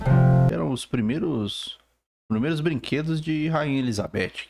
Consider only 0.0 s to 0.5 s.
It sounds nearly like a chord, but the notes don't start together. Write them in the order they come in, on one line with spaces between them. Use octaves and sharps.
A3 C3 F3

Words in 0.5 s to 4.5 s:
eram os primeiros primeiros brinquedos de Rainha Elizabeth,